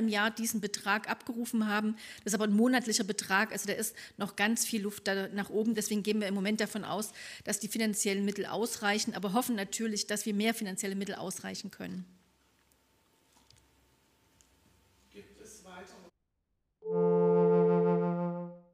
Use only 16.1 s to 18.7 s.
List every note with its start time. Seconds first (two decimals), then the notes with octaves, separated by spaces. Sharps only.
16.85 F3 A4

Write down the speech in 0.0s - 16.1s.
im Jahr diesen Betrag abgerufen haben. Das ist aber ein monatlicher Betrag, also da ist noch ganz viel Luft da nach oben. Deswegen gehen wir im Moment davon aus, dass die finanziellen Mittel ausreichen, aber hoffen natürlich, dass wir mehr finanzielle Mittel ausreichen können. Gibt es weitere